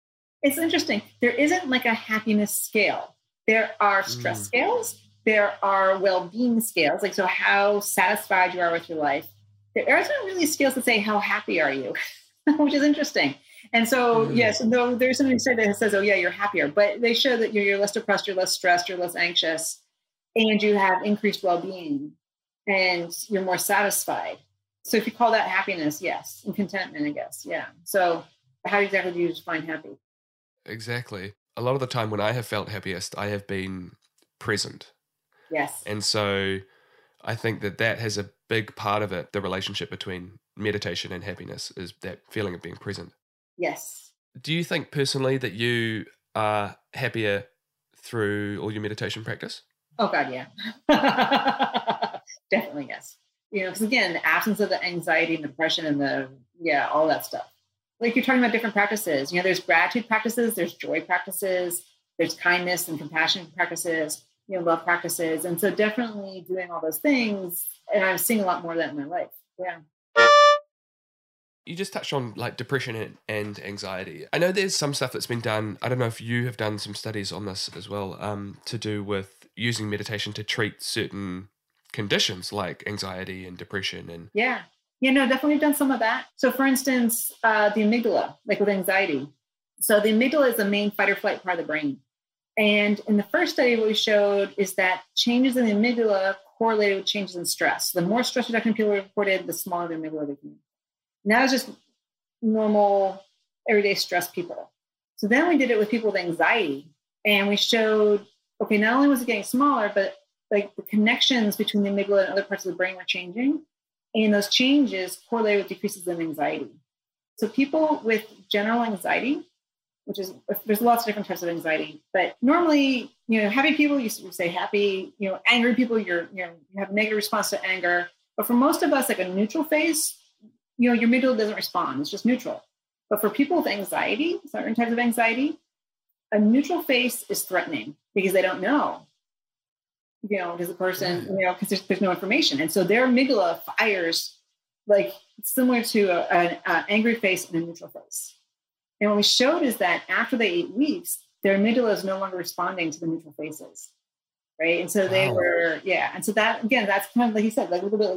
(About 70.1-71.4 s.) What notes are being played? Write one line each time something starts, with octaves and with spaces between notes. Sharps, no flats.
A#4 D5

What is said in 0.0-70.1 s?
It's interesting. There isn't like a happiness scale. There are stress Mm. scales. There are well-being scales. Like, so how satisfied you are with your life. There isn't really scales that say how happy are you, which is interesting. And so, Mm. yes, though there's something said that says, oh yeah, you're happier, but they show that you're, you're less depressed, you're less stressed, you're less anxious, and you have increased well-being. and you're more satisfied. So if you call that happiness, yes, and contentment, I guess, yeah. So how exactly do you define happy? Exactly. A lot of the time when I have felt happiest, I have been present. Yes. And so I think that that has a big part of it. The relationship between meditation and happiness is that feeling of being present. Yes. Do you think personally that you are happier through all your meditation practice? Oh, God, yeah. Definitely, yes. You know, because again, the absence of the anxiety and depression and the, yeah, all that stuff. Like you're talking about different practices. You know, there's gratitude practices, there's joy practices, there's kindness and compassion practices you know, love practices. And so definitely doing all those things. And I'm seeing a lot more of that in my life. Yeah.